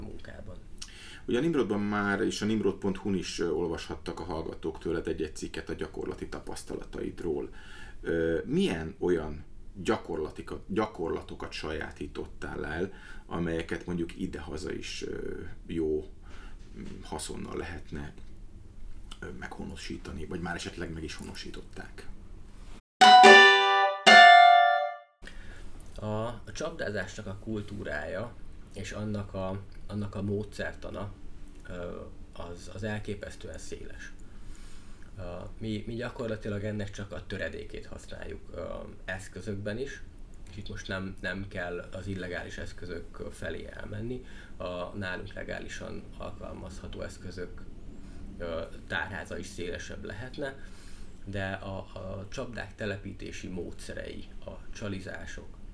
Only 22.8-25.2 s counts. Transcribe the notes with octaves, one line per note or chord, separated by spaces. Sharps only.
F#5 B5
G4 B4 D5
D5 F5 F#5